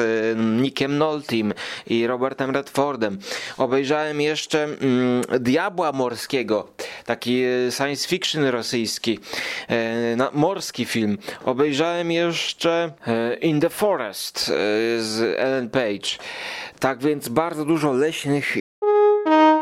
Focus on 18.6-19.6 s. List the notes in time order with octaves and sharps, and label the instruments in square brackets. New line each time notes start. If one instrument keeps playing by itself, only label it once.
[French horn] G#4
D#4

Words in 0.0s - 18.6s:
e, Nickiem Noltym i Robertem Redfordem. Obejrzałem jeszcze mm, Diabła Morskiego, taki e, science fiction rosyjski, e, morski film. Obejrzałem jeszcze e, In the Forest e, z Ellen Page. Tak więc bardzo dużo leśnych